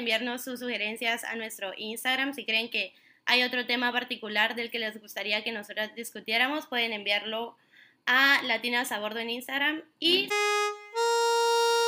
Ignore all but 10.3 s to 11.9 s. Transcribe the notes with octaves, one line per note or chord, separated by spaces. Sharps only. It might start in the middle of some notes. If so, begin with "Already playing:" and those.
Already playing: G#4
A#4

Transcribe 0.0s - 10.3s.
enviarnos sus sugerencias a nuestro Instagram. Si creen que hay otro tema particular del que les gustaría que nosotros discutiéramos, pueden enviarlo a Latinas a Bordo en Instagram. Y